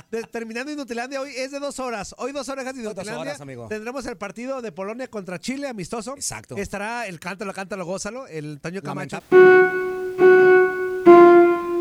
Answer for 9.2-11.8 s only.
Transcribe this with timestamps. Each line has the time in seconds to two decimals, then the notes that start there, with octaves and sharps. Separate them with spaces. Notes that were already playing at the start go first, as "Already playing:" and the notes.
9.33 F#4
10.20 F#4
11.07 F4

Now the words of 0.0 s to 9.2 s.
terminando Inutilandia, hoy es de dos horas. Hoy dos horas dos Inutilandia. Tendremos el partido de Polonia contra Chile, amistoso. Exacto. Estará el cántalo, cántalo, gózalo, el Toño Camacho.